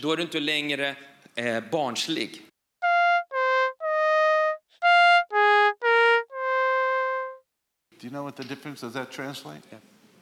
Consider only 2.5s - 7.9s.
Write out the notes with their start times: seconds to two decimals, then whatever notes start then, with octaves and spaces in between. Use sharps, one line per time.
2.84 F5
3.33 C5
3.83 D#5
4.84 F5
5.33 G#4
5.84 A#4
6.33 C5